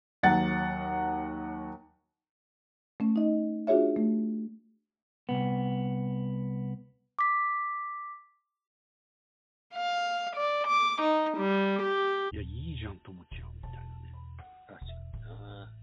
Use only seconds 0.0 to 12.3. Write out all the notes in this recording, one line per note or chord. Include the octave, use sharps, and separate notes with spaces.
D#2 F#3 F#5 A6
A3 C#4
D#4 D#5
D4 F4 F#4 G#4 C#5 E5
A3
C2 B3
D6 B6
F5
D5
D6
D#4
G3
G4